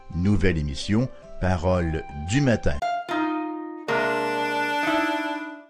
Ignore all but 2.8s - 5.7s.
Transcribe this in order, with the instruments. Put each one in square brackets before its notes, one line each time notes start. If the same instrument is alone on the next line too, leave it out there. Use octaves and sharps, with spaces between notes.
[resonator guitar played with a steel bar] F5
D#4 F4
[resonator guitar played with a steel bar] C3 G#3 A#3 [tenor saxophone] D4
[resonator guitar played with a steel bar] D#4 E4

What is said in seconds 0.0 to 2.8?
nouvelle émission, Parole du matin.